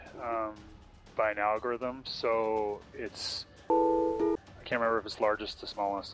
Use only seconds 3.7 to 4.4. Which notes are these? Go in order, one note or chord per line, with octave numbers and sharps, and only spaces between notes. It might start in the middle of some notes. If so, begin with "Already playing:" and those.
Already playing: E4 G#4 A4 B4
E4 G#4 A#4